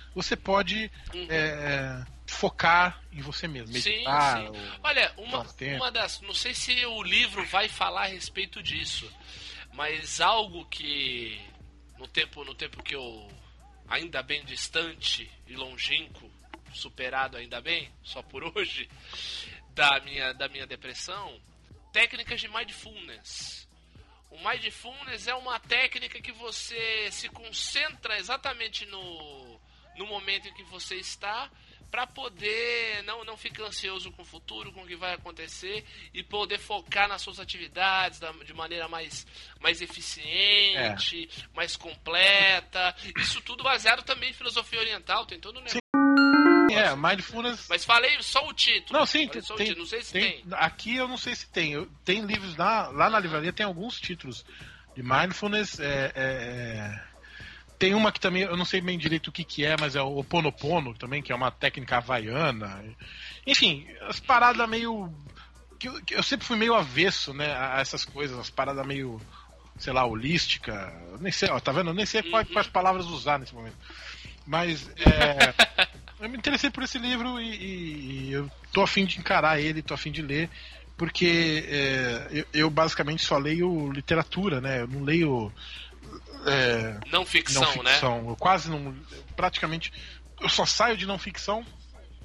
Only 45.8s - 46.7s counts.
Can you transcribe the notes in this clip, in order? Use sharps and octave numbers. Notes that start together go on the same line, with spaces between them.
C#4
F6
D4
F4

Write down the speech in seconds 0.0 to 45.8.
você pode Uhum. é, focar em você mesmo. Sim, Meditar, sim. ou- Olha, uma, uma das. Não sei se o livro vai falar a respeito disso, mas algo que no tempo, no tempo que eu ainda bem distante e longínquo, superado ainda bem, só por hoje, da minha, da minha depressão, técnicas de mindfulness. O mindfulness é uma técnica que você se concentra exatamente no, no momento em que você está para poder não, não ficar ansioso com o futuro, com o que vai acontecer e poder focar nas suas atividades da- de maneira mais, mais eficiente, mais completa. Isso tudo baseado também em filosofia oriental, tem todo o negócio.